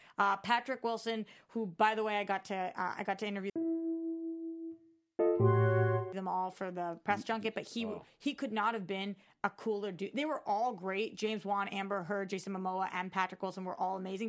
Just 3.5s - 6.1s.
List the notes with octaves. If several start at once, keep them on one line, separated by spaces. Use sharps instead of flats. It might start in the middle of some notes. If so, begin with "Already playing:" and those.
E4
F4 A4 D#5
A2 F#4 G4 C#5 C6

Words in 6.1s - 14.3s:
them all for the press junket, but he he could not have been a cooler dude. They were all great. James Wan, Amber Heard, Jason Momoa, and Patrick Wilson were all amazing.